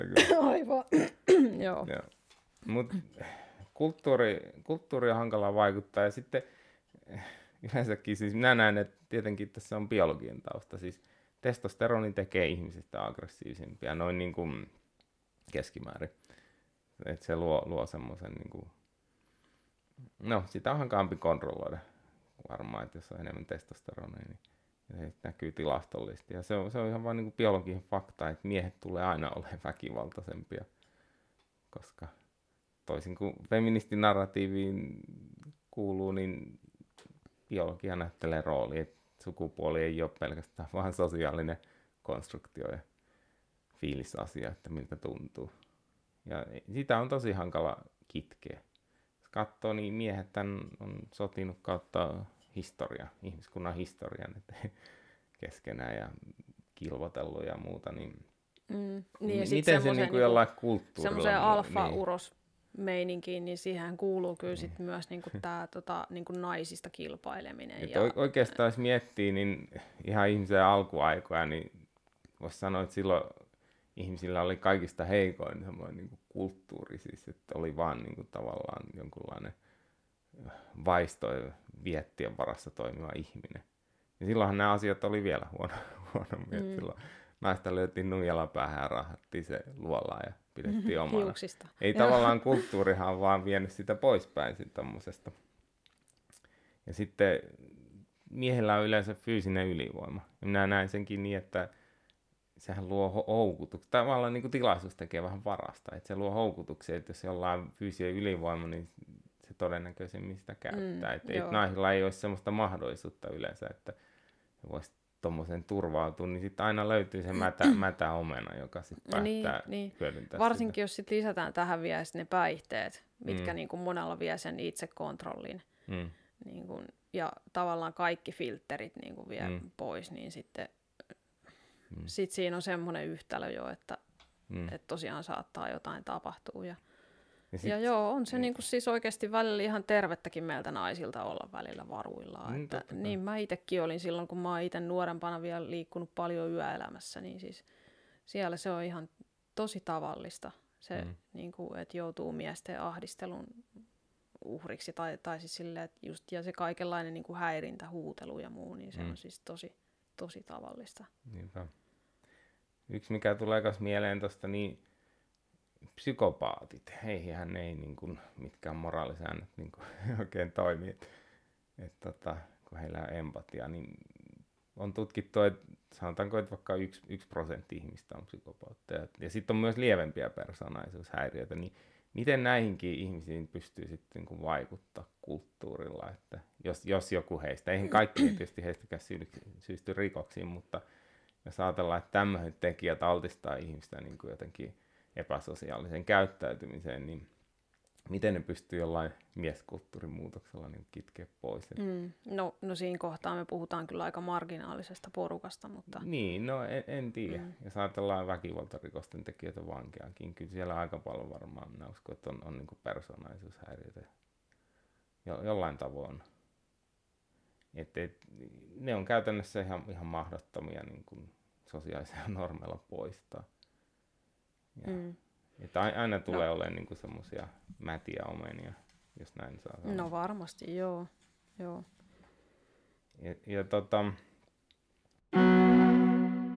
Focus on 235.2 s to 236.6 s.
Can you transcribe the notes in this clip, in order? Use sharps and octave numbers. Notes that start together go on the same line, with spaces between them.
F#3 B3